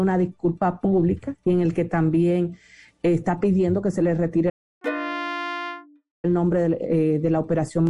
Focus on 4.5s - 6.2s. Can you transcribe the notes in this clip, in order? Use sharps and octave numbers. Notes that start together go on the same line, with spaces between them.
D4 F4 B4 D#5